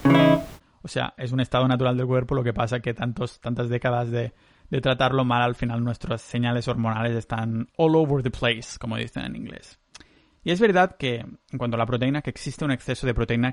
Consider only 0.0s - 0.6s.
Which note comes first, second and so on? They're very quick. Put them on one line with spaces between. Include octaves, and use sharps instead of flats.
C#3 E3 E4 D#4